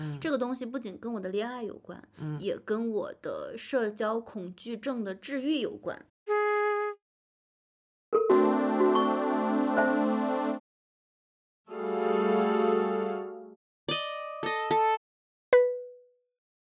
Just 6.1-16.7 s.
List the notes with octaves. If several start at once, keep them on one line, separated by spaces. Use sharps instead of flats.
G#4
A4 A#4
A3 C4 D4 F#4
F#4
C#6
C5 E5 A5
G3 A3 F#4 G#4 A4 F5
D5 D#5
A4 D#5
A4
B4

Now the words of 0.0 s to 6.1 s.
这个东西不仅跟我的恋爱有关，也跟我的社交恐惧症的治愈有关。